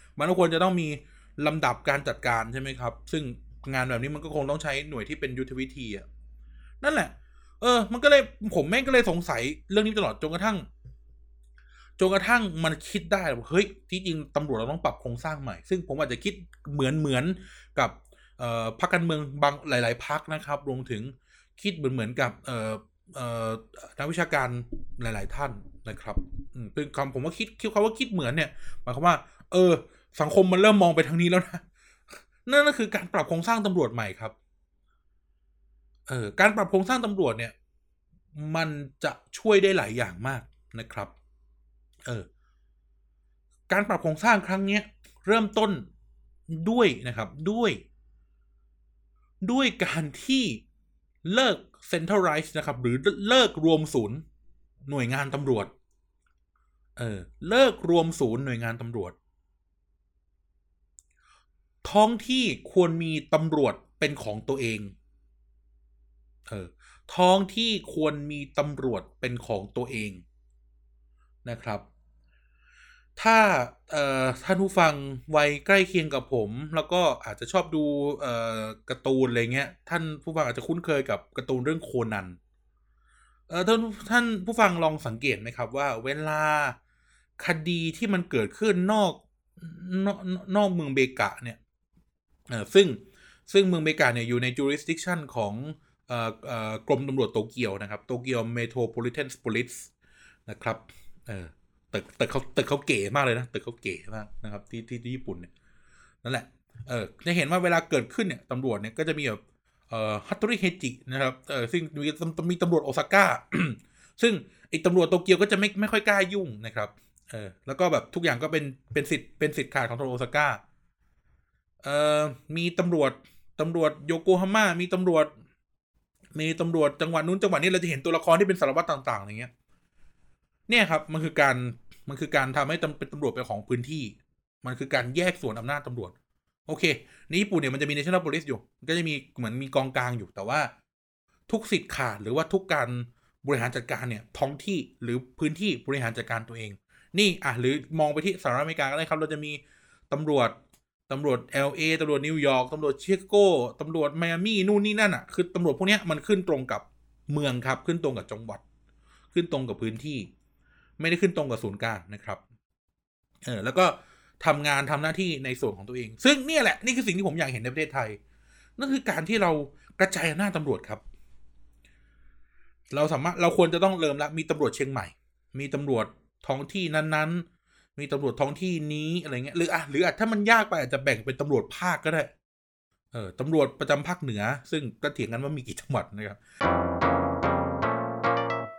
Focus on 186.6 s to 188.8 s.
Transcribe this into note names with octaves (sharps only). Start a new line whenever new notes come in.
F2 E3 G3 C#4 D5
F2 C#3 E3 A#3 C#4
F2 C#3 G3 A#3
A#2 F3 A3 C#4
A#2 F3 A#3 C#4
D5
E5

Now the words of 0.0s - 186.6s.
มันก็ควรจะต้องมีลำดับการจัดการใช่ไหมครับ ซึ่งงานแบบนี้มันก็คงต้องใช้หน่วยที่เป็นยุทธวิธีอะนั่นแหละเออ มันก็เลยผมแม่งก็เลยสงสัยเรื่องนี้ตลอดจนกระทั่งจนกระทั่งมันคิดได้ว่าเฮ้ยที่จริงตำรวจเราต้องปรับโครงสร้างใหม่ ซึ่งผมอาจจะคิดเหมือนเหมือนกับเอ่อพรรคการเมืองบางหลาย ๆพรรคนะครับรวมถึงคิดเหมือนเหมือนกับเอ่อเอ่อนักวิชาการหลาย ๆ ท่านนะครับอืมเป็นคำผมว่าคิดคิดคำว่าคิดเหมือนเนี่ยหมายความว่าเออสังคมมันเริ่มมองไปทางนี้แล้วนะนั่นก็คือการปรับโครงสร้างตำรวจใหม่ครับเออการปรับโครงสร้างตำรวจเนี่ยมันจะช่วยได้หลายอย่างมากนะครับเออการปรับโครงสร้างครั้งนี้เริ่มต้นด้วยนะครับ ด้วยด้วยการที่เลิก centralize นะครับ หรือ เลิกรวมศูนย์หน่วยงานตำรวจเออ เลิกรวมศูนย์หน่วยงานตำรวจท้องที่ควรมีตำรวจเป็นของตัวเองเออท้องที่ควรมีตำรวจเป็นของตัวเองนะครับถ้าเอ่อท่านผู้ฟังวัยใกล้เคียงกับผม แล้วก็อาจจะชอบดูเอ่อการ์ตูนอะไรเงี้ย ท่านผู้ฟังอาจจะคุ้นเคยกับการ์ตูนเรื่องโคนันเออท่านท่านผู้ฟังลองสังเกตไหมครับว่า เวลาคดีที่มันเกิดขึ้นนอกนอกนอกเมืองเบกะเนี่ยซึ่ง ซึ่งเมืองเบกะเนี่ยอยู่ใน jurisdiction ของ กรมตำรวจโตเกียวนะครับ โตเกียวเมโทรโพลิแทนสปอลิสนะครับเออตึกตึกเขาตึกเขาเก๋มากเลยนะตึกเขาเก๋มากนะครับที่ที่ที่ญี่ปุ่นเนี่ยนั่นแหละเออจะเห็นว่าเวลาเกิดขึ้นเนี่ยตำรวจเนี่ยก็จะมีแบบเอ่อฮัตโตริเฮจินะครับเออซึ่งมีมีตำรวจโอซาก้าซึ่งไอ้ตำรวจโตเกียวก็จะไม่ไม่ค่อยกล้ายุ่งนะครับเออแล้วก็แบบทุกอย่างก็เป็นเป็นสิทธิ์เป็นสิทธิ์ขาดของตำรวจโอซาก้าเอ่อมีตำรวจตำรวจโยโกฮาม่ามีตำรวจมีตำรวจจังหวัดนู้นจังหวัดนี้เราจะเห็นตัวละครที่เป็นสารวัตรต่างๆอย่างเงี้ยเนี่ยครับมันคือการมันคือการทำให้เป็นตำรวจเป็นของพื้นที่มันคือการแยกส่วนอำนาจตำรวจโอเค ในญี่ปุ่นเนี่ยมันจะมี national police อยู่ ก็จะมีเหมือนมีกองกลางอยู่ แต่ว่า ทุกสิทธิ์ขาดหรือว่าทุกการบริหารจัดการเนี่ย ท้องที่หรือพื้นที่บริหารจัดการตัวเองนี่อะหรือมองไปที่สหรัฐอเมริกาก็ได้ครับ เราจะมีตำรวจตำรวจ LA ตำรวจนิวยอร์กตำรวจชิคาโก ตำรวจไมอามี่นู่นนี่นั่นอะคือตำรวจพวกนี้มันขึ้นตรงกับเมืองครับ ขึ้นตรงกับจังหวัดขึ้นตรงกับพื้นที่ไม่ได้ขึ้นตรงกับศูนย์กลางนะครับเออแล้วก็ทำงานทำหน้าที่ในส่วนของตัวเอง ซึ่งเนี่ยแหละนี่คือสิ่งที่ผมอยากเห็นในประเทศไทยนั่นคือการที่เรากระจายอำนาจตำรวจครับเราสามารถเราควรจะต้องเริ่มละมีตำรวจเชียงใหม่มีตำรวจท้องที่นั้นๆมีตำรวจท้องที่นี้อะไรเงี้ยหรืออะหรืออะถ้ามันยากไปอาจจะแบ่งเป็นตำรวจภาคก็ได้เออตำรวจประจำภาคเหนือ ซึ่งก็เถียงกันว่ามีกี่จังหวัดนะครับ